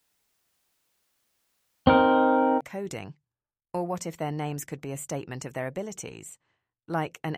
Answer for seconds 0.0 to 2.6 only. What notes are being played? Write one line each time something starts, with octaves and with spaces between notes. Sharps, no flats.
C4 D#4 A#4